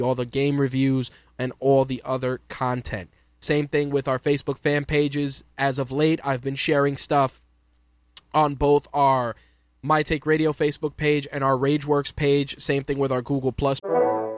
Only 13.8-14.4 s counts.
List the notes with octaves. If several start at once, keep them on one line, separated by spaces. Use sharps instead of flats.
G3
E3
B3
A2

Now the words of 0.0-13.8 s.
all the game reviews and all the other content. Same thing with our Facebook fan pages. As of late, I've been sharing stuff on both our My Take Radio Facebook page and our Rageworks page. Same thing with our Google Plus